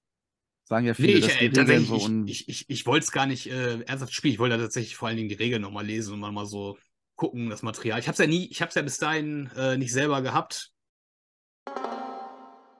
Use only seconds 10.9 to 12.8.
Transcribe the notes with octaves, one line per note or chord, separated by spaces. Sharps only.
C#4
C4
A#3
C4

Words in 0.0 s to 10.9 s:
Sagen ja viele, nee, ich, dass die äh, Regeln tatsächlich, so ich, ich, ich, ich wollte es gar nicht äh, ernsthaft spielen. Ich wollte tatsächlich vor allen Dingen die Regeln nochmal lesen und mal, so gucken, das Material. Ich habe es ja nie, ich habe es ja bis dahin äh, nicht selber gehabt.